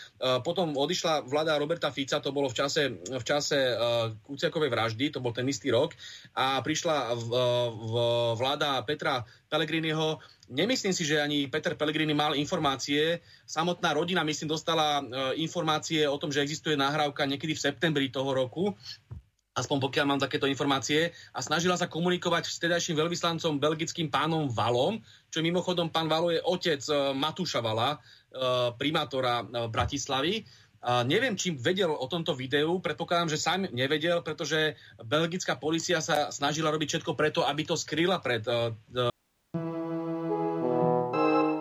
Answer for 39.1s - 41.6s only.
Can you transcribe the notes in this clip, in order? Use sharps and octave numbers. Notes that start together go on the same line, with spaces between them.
E3
G#4
B2
D#3 G#4 C5 E6